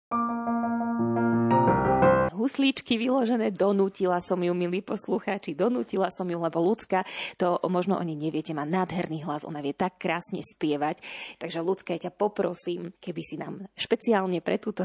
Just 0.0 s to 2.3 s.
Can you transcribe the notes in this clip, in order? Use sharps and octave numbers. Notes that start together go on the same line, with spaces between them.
A#3 D6
A#3
A#3
A#3
A#3
A#2
A#3
A#2
C3 A#5
C2 A#4
C3 G4
C2 C5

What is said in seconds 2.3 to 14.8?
huslíčky vyložené, donútila som ju, milí poslucháči, donútila som ju, lebo ľudská, to možno oni neviete, má nádherný hlas, ona vie tak krásne spievať. Takže ľudská, ja ťa poprosím, keby si nám špeciálne pre túto